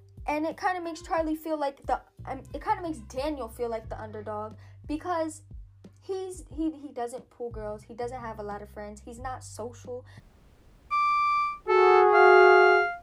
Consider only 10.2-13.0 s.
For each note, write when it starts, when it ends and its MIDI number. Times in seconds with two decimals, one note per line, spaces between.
10.92 11.53 86
11.69 12.81 66
11.69 12.81 68
11.69 12.01 69
12.14 12.95 77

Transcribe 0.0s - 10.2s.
And it kind of makes charlie feel like the um, it kind of makes daniel feel like the underdog because he's he he doesn't pull girls. He doesn't have a lot of friends. He's not social.